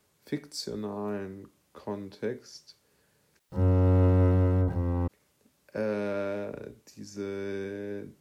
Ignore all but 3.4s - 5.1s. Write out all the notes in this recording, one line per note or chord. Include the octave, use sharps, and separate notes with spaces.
F#2
F2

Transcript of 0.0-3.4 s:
fiktionalen Kontext